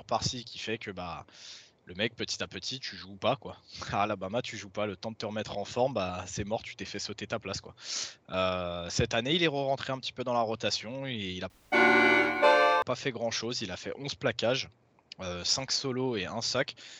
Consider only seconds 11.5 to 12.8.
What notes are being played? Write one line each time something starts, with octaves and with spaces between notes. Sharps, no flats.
D#2 A#2 D4 F4 F#4 F#5
F4 A4 C5 D5